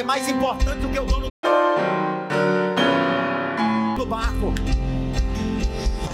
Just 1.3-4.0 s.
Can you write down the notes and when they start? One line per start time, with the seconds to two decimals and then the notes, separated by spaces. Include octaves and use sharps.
1.43 D#4 F4 A4 C5 D5
1.76 D#3 F#3 G3 C4
2.30 D3 F#3 A#4
2.77 D1 A#1 B3 C#4 G7
3.57 A2 G#5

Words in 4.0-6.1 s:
do barco.